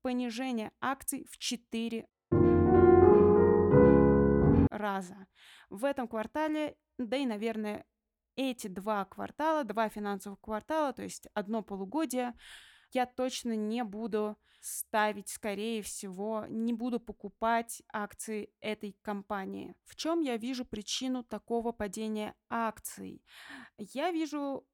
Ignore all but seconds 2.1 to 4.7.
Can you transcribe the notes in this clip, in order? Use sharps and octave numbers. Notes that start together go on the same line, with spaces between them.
F#1 F2 D#3 A#3 F4
F#4
F4
F#4
F#2 F3 G#3 G#4
A#4
C#2 C#3 F3 G#3 B4
F1 D#2 C#3